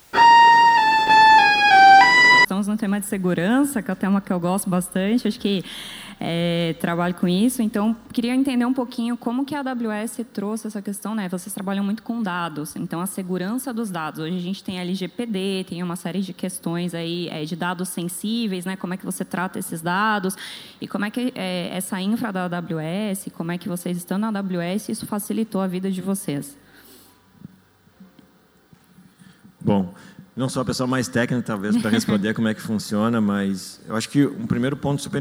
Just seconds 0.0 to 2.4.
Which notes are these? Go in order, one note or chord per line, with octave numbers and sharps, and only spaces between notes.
A#5
A5
A5
G#5
G5
B5